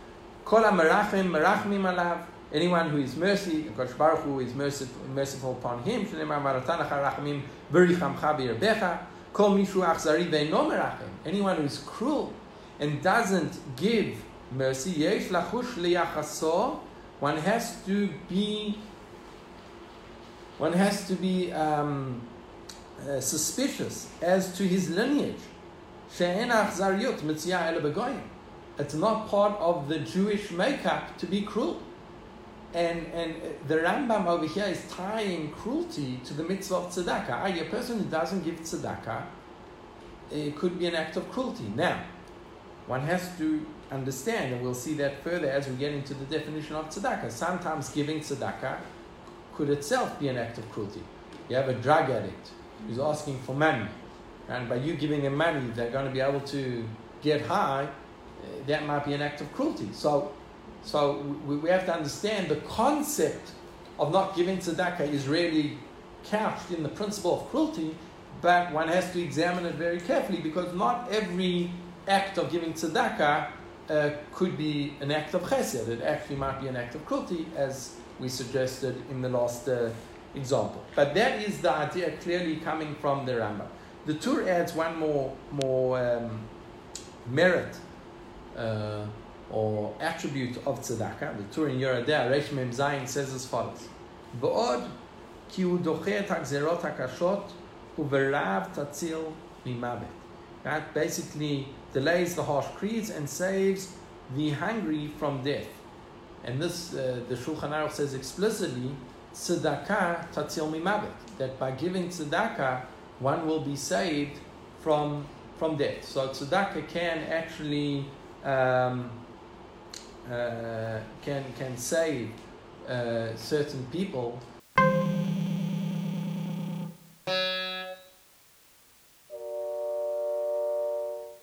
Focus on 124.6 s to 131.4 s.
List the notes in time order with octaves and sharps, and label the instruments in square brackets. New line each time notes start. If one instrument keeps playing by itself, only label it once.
[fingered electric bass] D#3 E3 G3 [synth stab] C5
[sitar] F#3
[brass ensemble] F#4 A#4 D5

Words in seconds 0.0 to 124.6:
Kol merachim merachmim alav. Anyone who is mercy, Kodesh Baruch Hu is merciful, merciful upon him. Shneimar maratan acharachmim berichamcha b'yerbecha. Kol mishu achzari ve'no merachim. Anyone who is cruel and doesn't give mercy, yesh lachush liyachaso. One has to be one has to be um, uh, suspicious as to his lineage. It's not part of the Jewish makeup to be cruel. And, and the Rambam over here is tying cruelty to the mitzvah of tzedakah. A person who doesn't give tzedakah, it could be an act of cruelty. Now, one has to understand, and we'll see that further as we get into the definition of tzedakah. Sometimes giving tzedakah could itself be an act of cruelty. You have a drug addict who's asking for money, and by you giving him money, they're going to be able to get high. Eh, that might be an act of cruelty. So, so we, we have to understand the concept of not giving tzedakah is really couched in the principle of cruelty, but one has to examine it very carefully because not every act of giving tzedakah uh, could be an act of chesed. It actually might be an act of cruelty, as we suggested in the last uh, example. But that is the idea clearly coming from the Rambam. The Tur adds one more, more um, merit uh, or attribute of tzedakah. The Tur in Yoreh De'ah, Reish Mem Zayin, says as follows: "V'od ki hu doche et ha'gzerot ha'kashot u'verav tatzil mimavet." That basically delays the harsh creeds and saves the hungry from death. And this, uh, the Shulchan Aruch says explicitly, tzedakah tatzil mimavet, that by giving tzedakah, one will be saved from, from death. So tzedakah can actually um, uh, can, can save uh, certain people